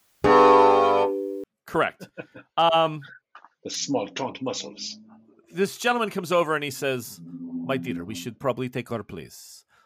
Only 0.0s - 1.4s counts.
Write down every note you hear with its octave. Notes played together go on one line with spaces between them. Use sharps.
G2 B3 G#4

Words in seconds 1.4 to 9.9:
Correct. Um, The small taunt muscles. this gentleman comes over and he says, "My dear, we should probably take our place."